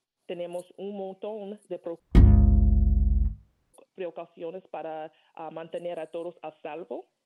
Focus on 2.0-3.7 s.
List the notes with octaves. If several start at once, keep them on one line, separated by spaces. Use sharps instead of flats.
G1 C#2